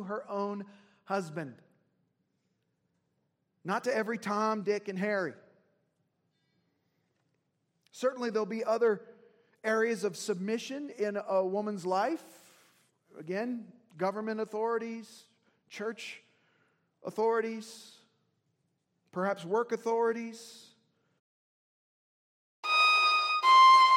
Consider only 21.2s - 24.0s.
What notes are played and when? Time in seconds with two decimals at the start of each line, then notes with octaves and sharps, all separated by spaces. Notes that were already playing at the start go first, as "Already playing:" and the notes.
22.67 D#6
23.44 C6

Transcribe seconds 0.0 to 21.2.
her own husband, not to every Tom, Dick, and Harry. Certainly, there'll be other areas of submission in a woman's life. Again, government authorities, church authorities, perhaps work authorities.